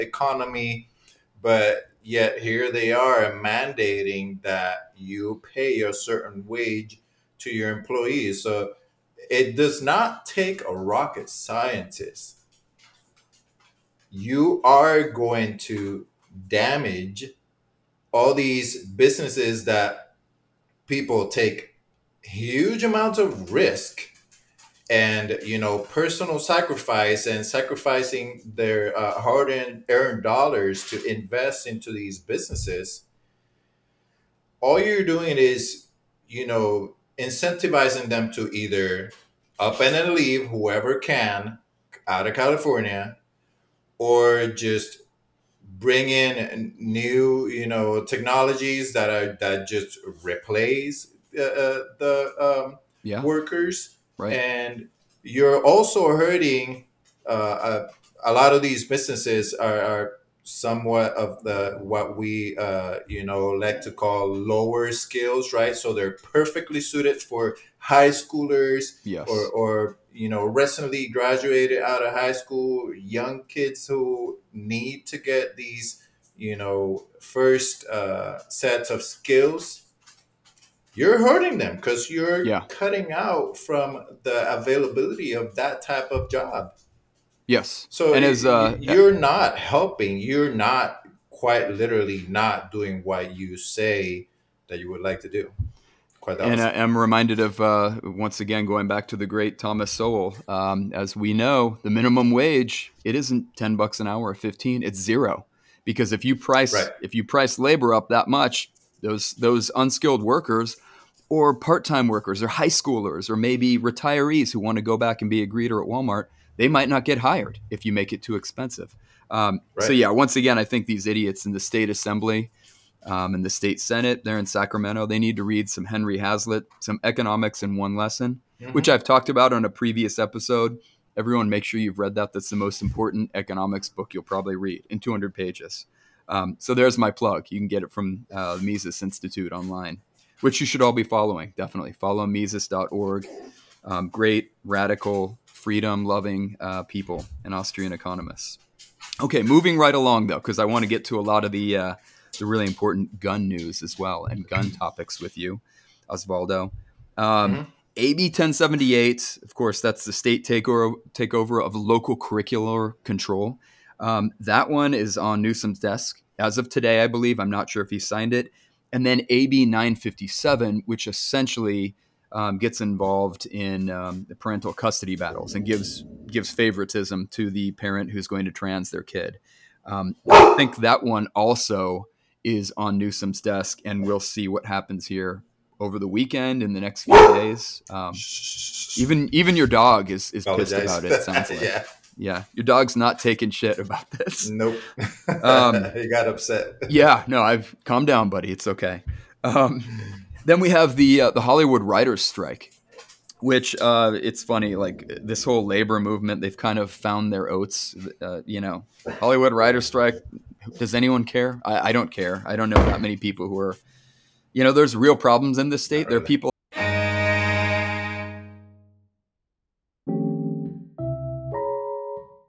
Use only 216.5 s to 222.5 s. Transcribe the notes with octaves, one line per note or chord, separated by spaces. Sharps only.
G2 G#3 D#4
D#3 F3 A3 C4 C#4 G4
C#2 C3 E4 E5
G#4 C#5 A#5 B5